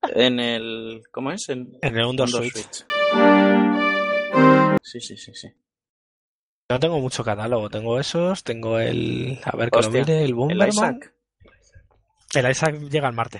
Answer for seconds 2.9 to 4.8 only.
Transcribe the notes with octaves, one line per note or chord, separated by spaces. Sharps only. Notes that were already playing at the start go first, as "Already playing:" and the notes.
Already playing: D5
G3 A#3 D4
D5
D#3 G3 C4 C5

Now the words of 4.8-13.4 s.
Sí, sí, sí, sí. No tengo mucho catálogo. Tengo esos, tengo el. A ver que lo mire, el Bomberman. El Isaac. El Isaac llega el martes.